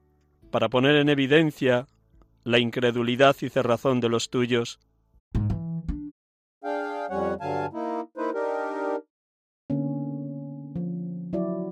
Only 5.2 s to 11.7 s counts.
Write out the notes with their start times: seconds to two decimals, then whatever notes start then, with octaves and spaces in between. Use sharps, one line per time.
5.35 G#2
5.50 E3
5.88 D4
6.64 D4 G#4 F5 G5
7.10 F2 G3 C#4 C#5 F#5
7.41 G2 D3 F#3 F5 G#5 A5
7.73 A#3 D#4 E4
8.17 A#3 D#4 E4 B4 C5
8.34 D4 D#4 G4 A#4
9.70 D3 A#3 B3 C#4
10.76 F3
11.33 F#3 E4 F#4 D5